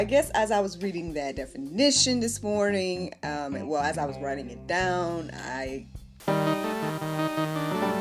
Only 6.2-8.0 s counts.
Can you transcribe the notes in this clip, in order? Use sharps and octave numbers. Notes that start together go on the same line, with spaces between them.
D#3 G3
D#4
A3
D#3
D#3
D#4
D#3
D4
F#3 A3
G3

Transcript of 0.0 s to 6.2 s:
guess as I was reading that definition this morning, um, well, as I was writing it down, I